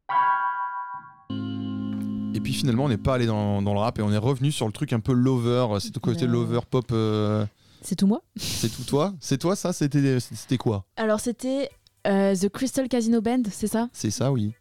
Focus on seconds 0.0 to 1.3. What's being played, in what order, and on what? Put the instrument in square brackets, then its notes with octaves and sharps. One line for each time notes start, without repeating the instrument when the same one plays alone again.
[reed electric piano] G5 B5 C#6 F6 G6 G#6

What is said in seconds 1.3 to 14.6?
Et puis finalement, on n'est pas allé dans, dans le rap et on est revenu sur le truc un peu lover. C'est au côté lover pop. euh, C'est tout moi c'est tout toi C'est toi ça C'était c'était quoi Alors c'était euh, The Crystal Casino Band, c'est ça? C'est ça, oui.